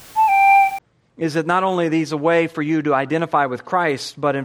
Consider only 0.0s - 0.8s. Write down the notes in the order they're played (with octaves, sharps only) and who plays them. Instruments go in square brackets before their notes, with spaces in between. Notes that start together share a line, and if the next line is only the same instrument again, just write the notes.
[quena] A5
G5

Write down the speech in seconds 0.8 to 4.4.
is that not only these a way for you to identify with Christ, but in